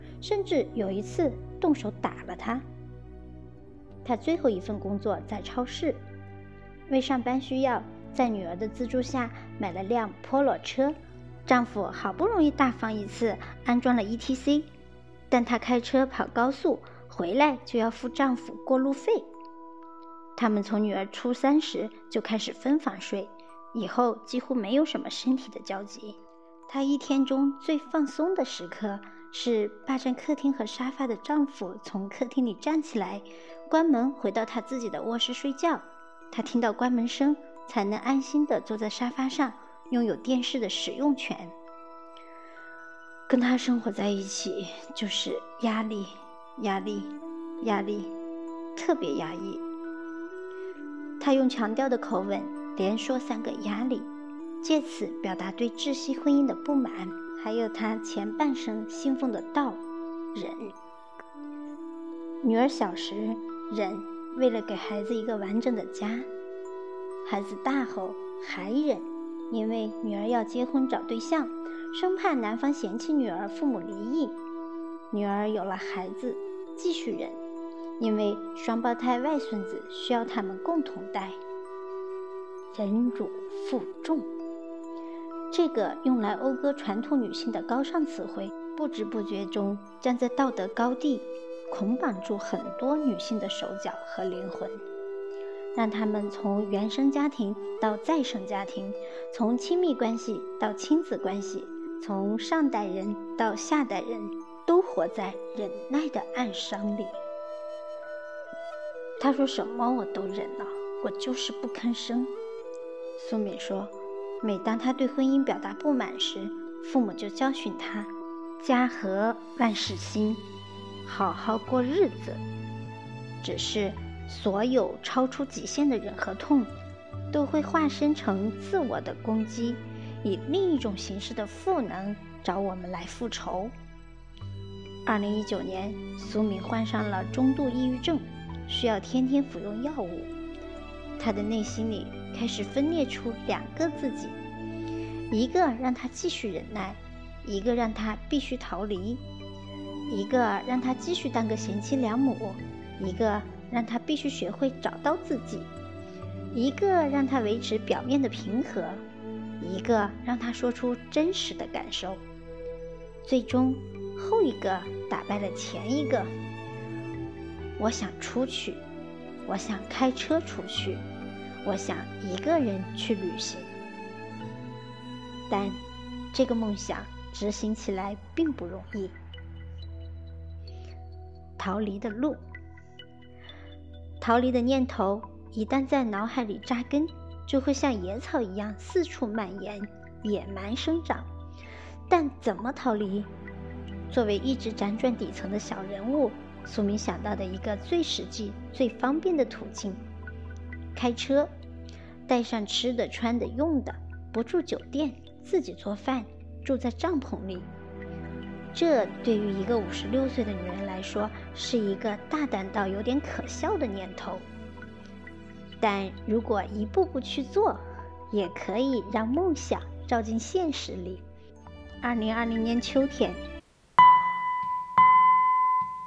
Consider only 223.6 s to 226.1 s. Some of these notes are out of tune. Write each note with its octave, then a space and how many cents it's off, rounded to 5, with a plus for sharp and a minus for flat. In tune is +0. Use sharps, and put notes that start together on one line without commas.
B5 +20
B5 +45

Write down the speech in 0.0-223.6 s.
甚至有一次动手打了他。他最后一份工作在超市。为上班需要，在女儿的资助下买了辆 Polo 车。丈夫好不容易大方一次 安装了 ETC，但他开车跑高速回来就要付丈夫过路费。他们从女儿初三时就开始分房睡，以后几乎没有什么身体的交集。她一天中最放松的时刻是霸占客厅和沙发的丈夫从客厅里站起来，关门回到他自己的卧室睡觉。他听到关门声，才能安心的坐在沙发上，拥有电视的使用权。跟他生活在一起，就是压力，压力，压力，特别压抑。他用强调的口吻连说三个压力，借此表达对窒息婚姻的不满，还有他前半生信奉的道忍。女儿小时忍。为了给孩子一个完整的家，孩子大后还忍，因为女儿要结婚找对象，生怕男方嫌弃女儿，父母离异。女儿有了孩子，继续忍，因为双胞胎外孙子需要他们共同带。忍辱负重，这个用来讴歌传统女性的高尚词汇，不知不觉中站在道德高地。捆绑住很多女性的手脚和灵魂，让他们从原生家庭到再生家庭，从亲密关系到亲子关系，从上代人到下代人，都活在忍耐的暗伤里。他说什么我都忍了，我就是不吭声。苏敏说，每当他对婚姻表达不满时，父母就教训他：家和万事兴。好好过日子，只是所有超出极限的忍和痛，都会化身成自我的攻击，以另一种形式的赋能找我们来复仇。二零一九年，苏敏患上了中度抑郁症，需要天天服用药物。她的内心里开始分裂出两个自己，一个让她继续忍耐，一个让她必须逃离。一个让他继续当个贤妻良母，一个让他必须学会找到自己，一个让他维持表面的平和，一个让他说出真实的感受。最终，后一个打败了前一个。我想出去，我想开车出去，我想一个人去旅行，但这个梦想执行起来并不容易。逃离的路，逃离的念头一旦在脑海里扎根，就会像野草一样四处蔓延，野蛮生长。但怎么逃离？作为一直辗转底层的小人物，苏明想到的一个最实际、最方便的途径：开车，带上吃的、穿的、用的，不住酒店，自己做饭，住在帐篷里。这对于一个五十六岁的女人来说，是一个大胆到有点可笑的念头。但如果一步步去做，也可以让梦想照进现实里。二零二零年秋天，